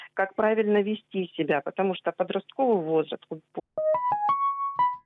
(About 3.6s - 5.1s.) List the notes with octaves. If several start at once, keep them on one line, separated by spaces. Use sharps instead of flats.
D#5
B5
G#5
C#6
B5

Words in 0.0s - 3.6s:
как правильно вести себя, потому что подростковый возраст,